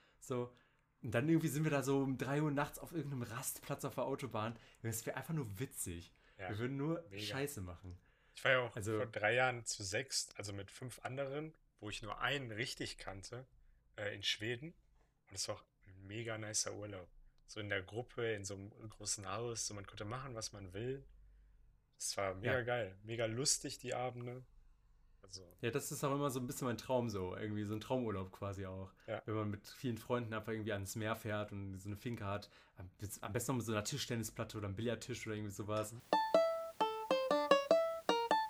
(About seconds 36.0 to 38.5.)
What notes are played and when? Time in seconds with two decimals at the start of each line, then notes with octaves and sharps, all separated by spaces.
36.13 A5
36.34 E5
36.81 A4
37.11 C5
37.31 D4
37.51 C#5
37.71 E5
38.09 A#4
38.31 A5